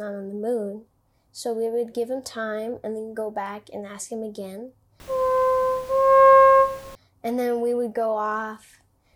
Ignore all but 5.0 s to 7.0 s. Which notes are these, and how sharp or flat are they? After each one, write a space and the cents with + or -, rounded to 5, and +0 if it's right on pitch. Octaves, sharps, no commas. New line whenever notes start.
C5 -25
C5 +45